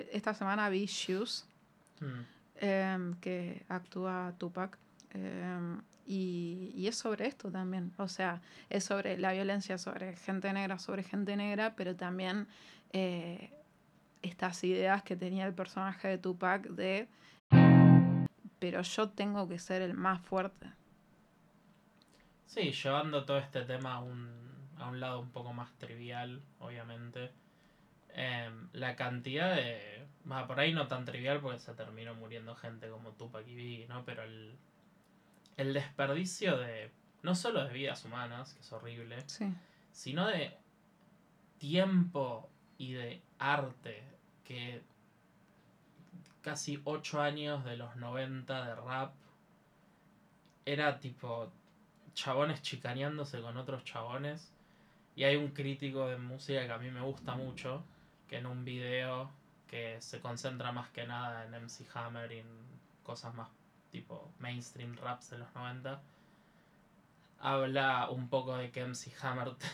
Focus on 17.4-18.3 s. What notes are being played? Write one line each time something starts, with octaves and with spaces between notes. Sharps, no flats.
C3 F3 C4 D#4